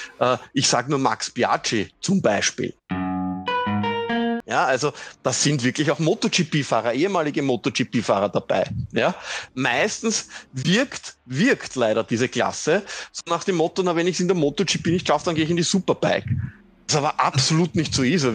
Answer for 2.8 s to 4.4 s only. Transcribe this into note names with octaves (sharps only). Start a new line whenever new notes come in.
F#2
B4
G#2
A#4
A#3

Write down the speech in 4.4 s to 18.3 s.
Ja? Also das sind wirklich auch MotoGP-Fahrer, ehemalige MotoGP-Fahrer dabei. Ja? Meistens wirkt, wirkt leider diese Klasse so nach dem Motto, na wenn ich es in der MotoGP nicht schaffe, dann gehe ich in die Superbike. Was aber absolut nicht so ist.